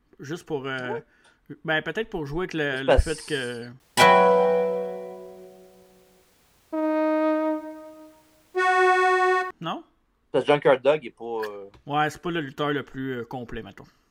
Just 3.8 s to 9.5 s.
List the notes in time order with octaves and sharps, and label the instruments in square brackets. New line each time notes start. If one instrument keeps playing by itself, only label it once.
[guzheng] F#3 B4 E5 G5 G#5 B5
[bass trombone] D#4
[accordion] F#4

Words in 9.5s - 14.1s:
Non? Parce que Junkyard Dog est pas. euh, Ouais, c'est pas le lutteur le plus euh, complet, mettons.